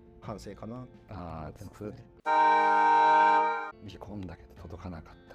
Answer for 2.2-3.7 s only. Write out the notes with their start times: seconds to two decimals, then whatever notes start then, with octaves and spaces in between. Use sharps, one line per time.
2.26 G#3 D#4 A#4 G5